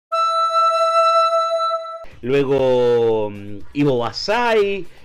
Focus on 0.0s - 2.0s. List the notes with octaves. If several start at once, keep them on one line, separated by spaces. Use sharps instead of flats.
E5 E6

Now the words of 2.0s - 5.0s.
luego mm, Ivo Basay.